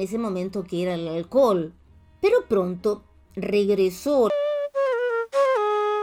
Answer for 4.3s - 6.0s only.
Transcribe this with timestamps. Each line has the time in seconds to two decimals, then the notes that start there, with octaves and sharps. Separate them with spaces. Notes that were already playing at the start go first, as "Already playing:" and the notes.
Already playing: D5
4.74 C#5
4.87 C5
4.93 A#4
4.99 B4
5.10 A#4
5.33 C#5
5.45 C5
5.57 G#4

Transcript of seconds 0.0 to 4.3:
ese momento que era el alcohol. Pero pronto regresó